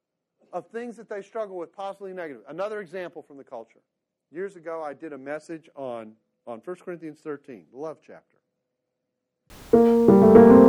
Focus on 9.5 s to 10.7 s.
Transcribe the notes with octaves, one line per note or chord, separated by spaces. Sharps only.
A#3
G3
A3
A#3
C4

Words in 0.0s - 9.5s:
of things that they struggle with, possibly negative. Another example from the culture. Years ago, I did a message on, on 1 Corinthians 13, the love chapter.